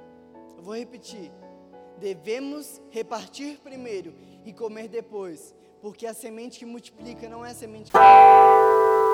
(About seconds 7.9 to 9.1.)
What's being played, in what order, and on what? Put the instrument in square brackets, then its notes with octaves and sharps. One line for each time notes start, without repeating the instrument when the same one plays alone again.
[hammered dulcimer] G4 A4 B4 E5